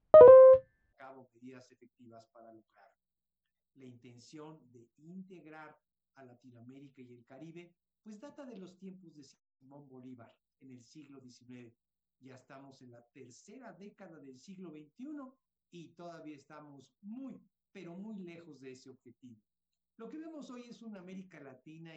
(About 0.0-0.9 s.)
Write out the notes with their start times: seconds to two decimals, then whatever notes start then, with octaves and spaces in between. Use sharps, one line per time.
0.14 D#5
0.21 B4
0.28 C5